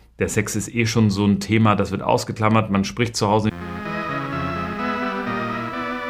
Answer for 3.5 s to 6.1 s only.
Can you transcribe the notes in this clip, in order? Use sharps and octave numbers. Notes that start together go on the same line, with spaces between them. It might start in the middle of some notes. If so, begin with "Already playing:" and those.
Already playing: F2
G#3
E3 D#5
C#3
F2 E5
G#3
B3 E5
G3
A#2 D#5
E4
B3 D5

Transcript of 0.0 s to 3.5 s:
der Sex ist eh schon so ein Thema, das wird ausgeklammert, man spricht zu Hause